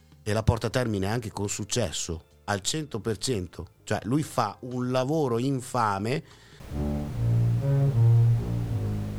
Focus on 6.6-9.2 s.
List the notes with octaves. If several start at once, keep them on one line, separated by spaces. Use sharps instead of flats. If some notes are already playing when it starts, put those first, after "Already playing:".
D2
A#1
C#3
A#2
A#1
G#1